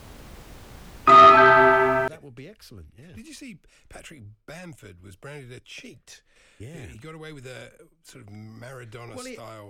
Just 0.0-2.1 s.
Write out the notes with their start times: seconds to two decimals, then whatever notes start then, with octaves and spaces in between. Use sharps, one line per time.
1.07 C3 E5 D#6
1.34 A5 G6